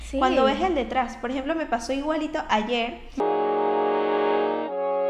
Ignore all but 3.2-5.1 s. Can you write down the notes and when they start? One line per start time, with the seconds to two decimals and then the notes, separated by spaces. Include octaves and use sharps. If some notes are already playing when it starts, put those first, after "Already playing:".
Already playing: A#2 F#3 A#3 D#4 G#4
4.65 F#3 C#4 G#4 C#5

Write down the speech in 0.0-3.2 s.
Cuando ves el detrás, por ejemplo, me pasó igualito ayer,